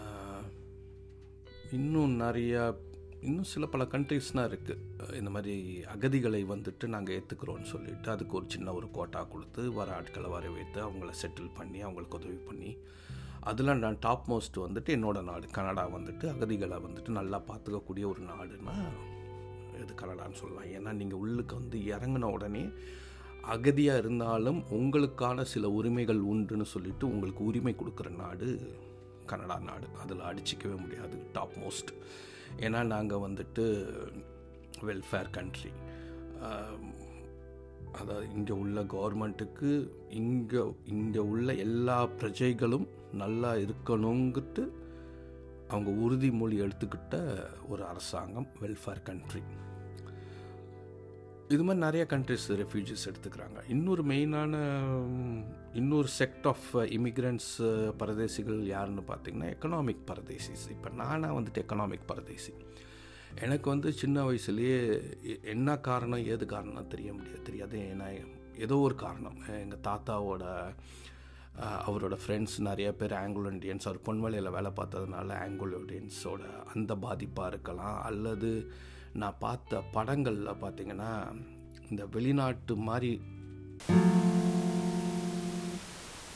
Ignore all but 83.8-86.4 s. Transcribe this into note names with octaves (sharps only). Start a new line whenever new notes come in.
F3 F#3 A3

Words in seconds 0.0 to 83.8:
இன்னும் நிறையா இன்னும் சில பல கண்ட்ரிஸ்லாம் இருக்குது இந்த மாதிரி அகதிகளை வந்துட்டு நாங்கள் ஏற்றுக்கிறோன்னு சொல்லிட்டு அதுக்கு ஒரு சின்ன ஒரு கோட்டா கொடுத்து வர ஆட்களை வர வைத்து அவங்கள செட்டில் பண்ணி அவங்களுக்கு உதவி பண்ணி அதில் நான் டாப் மோஸ்ட் வந்துட்டு என்னோடய நாடு கனடா வந்துட்டு அகதிகளை வந்துட்டு நல்லா பார்த்துக்கக்கூடிய ஒரு நாடுன்னா இது கனடான்னு சொல்லலாம். ஏன்னா நீங்கள் உள்ளுக்கு வந்து இறங்கின உடனே அகதியாக இருந்தாலும் உங்களுக்கான சில உரிமைகள் உண்டுன்னு சொல்லிட்டு உங்களுக்கு உரிமை கொடுக்குற நாடு கனடா நாடு. அதில் அடிச்சிக்கவே முடியாது டாப் மோஸ்ட் ஏன்னா நாங்கள் வந்துட்டு வெல்ஃபேர் கண்ட்ரி அதாவது இங்கே உள்ள கவர்மெண்ட்டுக்கு இங்கே இங்கே உள்ள எல்லா பிரஜைகளும் நல்லா இருக்கணுங்கிட்டு அவங்க உறுதிமொழி எடுத்துக்கிட்ட ஒரு அரசாங்கம் வெல்ஃபேர் கண்ட்ரி இது மாதிரி நிறைய கண்ட்ரிஸ் ரெஃப்யூஜிஸ் எடுத்துக்கிறாங்க. இன்னொரு மெயினான இன்னொரு செக்ட் ஆஃப் இமிக்ரெண்ட்ஸ் பரதேசிகள் யாருன்னு பார்த்தீங்கன்னா எக்கனாமிக் பரதேசிஸ். இப்போ நானாக வந்துட்டு எக்கனாமிக் பரதேசி. எனக்கு வந்து சின்ன வயசுலேயே எ- என்ன காரணம் ஏது காரணம் தெரிய முடியாது. தெரியாது ஏன்னா ஏதோ ஒரு காரணம். எங்கள் தாத்தாவோட அவரோட ஃப்ரெண்ட்ஸ் நிறைய பேர் ஆங்கிலோ இண்டியன்ஸ் அவர் பொன்மலையில் வேலை பார்த்ததுனால ஆங்கிலோ இண்டியன்ஸோட அந்த பாதிப்பாக இருக்கலாம். அல்லது நான் பார்த்த படங்களில் பார்த்தீங்கன்னா இந்த வெளிநாட்டு மாதிரி